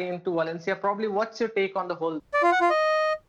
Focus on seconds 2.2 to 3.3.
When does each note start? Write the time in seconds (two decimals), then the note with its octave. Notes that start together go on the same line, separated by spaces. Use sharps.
2.34 D5
2.43 F4
2.52 F#5
2.61 F4
2.70 D#5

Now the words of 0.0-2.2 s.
into Valencia, probably what's your take on the whole